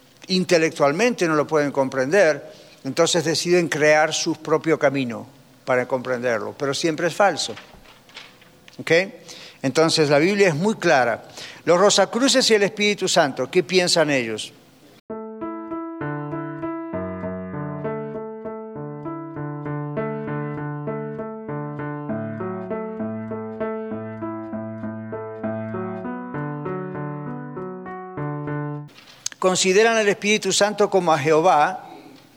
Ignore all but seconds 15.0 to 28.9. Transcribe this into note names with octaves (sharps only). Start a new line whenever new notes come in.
A3
E4
E4
D3
E4
E4
F#2
F#2
D3
A3
A3
A3
D3
E4
D3
D3
A3
D3
D3
A3
A3
D3
D3
A2
F#3
A3
A2
A3
A3
A2
E4
A2
A2
A3
A2
F#3
B3
D3
F#3
D3
B3
F#3
F#4
D3
D3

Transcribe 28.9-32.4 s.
Consideran al Espíritu Santo como a Jehová,